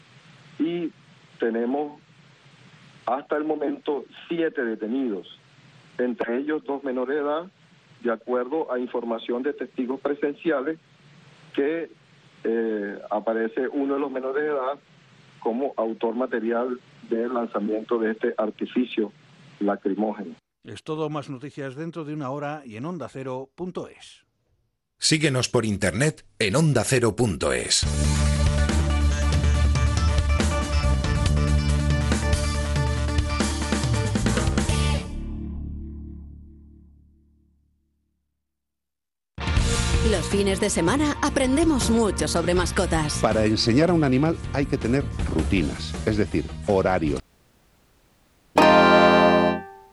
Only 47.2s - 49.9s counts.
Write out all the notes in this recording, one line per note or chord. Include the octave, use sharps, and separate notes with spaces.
F2 G#3 D#4 F4 G4 A5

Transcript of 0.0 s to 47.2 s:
y tenemos hasta el momento siete detenidos, entre ellos dos menores de edad, de acuerdo a información de testigos presenciales, que eh, aparece uno de los menores de edad como autor material del lanzamiento de este artificio lacrimógeno. Es todo, más noticias dentro de una hora y en ondacero.es. Síguenos por internet en ondacero.es. Los fines de semana aprendemos mucho sobre mascotas. Para enseñar a un animal hay que tener rutinas, es decir, horarios.